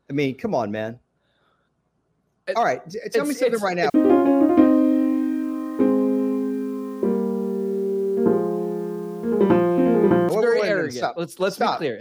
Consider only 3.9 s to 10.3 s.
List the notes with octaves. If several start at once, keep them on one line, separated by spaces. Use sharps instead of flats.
C4 D#4
G4
C#4 F4
C#4 F4
D#4
F4
C4 D#4
G#3 C4
G3 A#3
A#3
F3 G#3
A#3
G#3
G3
F3
C4
A#3
G#3
G3
F3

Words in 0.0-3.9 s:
I mean, come on, man. All right, tell me something right now.